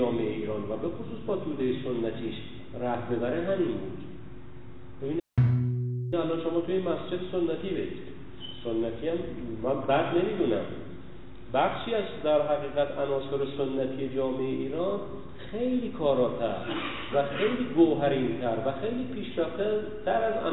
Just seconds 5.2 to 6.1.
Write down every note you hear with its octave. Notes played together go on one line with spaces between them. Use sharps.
B2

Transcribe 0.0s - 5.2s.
جامعه ایران و به خصوص با توده سنتیش راه ببره همین بود. ببینید